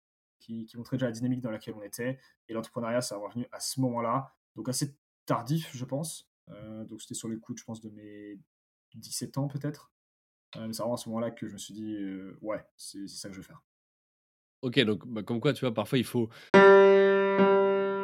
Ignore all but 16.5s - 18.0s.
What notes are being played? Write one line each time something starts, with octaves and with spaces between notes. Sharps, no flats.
G3
G3